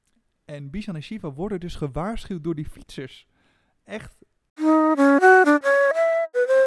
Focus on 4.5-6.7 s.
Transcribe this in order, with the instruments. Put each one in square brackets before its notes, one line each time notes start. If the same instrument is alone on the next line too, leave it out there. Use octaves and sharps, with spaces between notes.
[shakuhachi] D#4
C#4
F#4
D4
C#5
E5
B4
C5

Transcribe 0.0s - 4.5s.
En Bishan en Shiva worden dus gewaarschuwd door die fietsers. Echt,